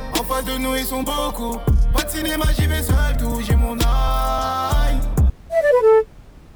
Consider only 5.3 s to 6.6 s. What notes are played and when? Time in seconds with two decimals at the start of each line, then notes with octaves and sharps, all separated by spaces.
5.52 E5
5.62 D5
5.72 B4
5.82 A4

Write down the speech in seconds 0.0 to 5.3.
En face de nous ils sont beaucoup Pas de cinéma j'y vais seul tout J'ai mon eye